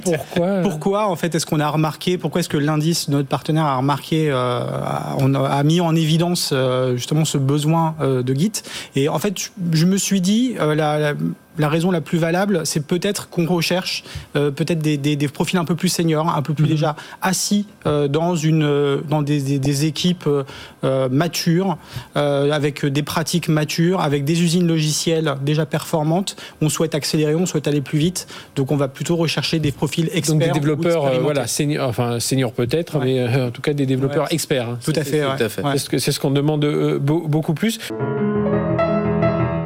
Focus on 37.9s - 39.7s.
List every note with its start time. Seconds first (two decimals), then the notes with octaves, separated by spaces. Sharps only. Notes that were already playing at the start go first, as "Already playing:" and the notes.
Already playing: A2
38.00 C#3
38.17 G#3
38.35 E2
38.46 C#5
38.52 E2 D#5
38.70 E2
38.79 E5
38.87 G#3
39.05 E2
39.22 E2 E5
39.40 E2